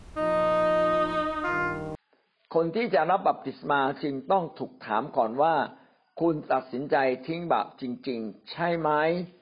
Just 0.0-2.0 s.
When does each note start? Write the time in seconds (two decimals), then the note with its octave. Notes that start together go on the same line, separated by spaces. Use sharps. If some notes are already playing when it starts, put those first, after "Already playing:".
0.17 A#2 F3 D#4
1.44 G2 D#3 F4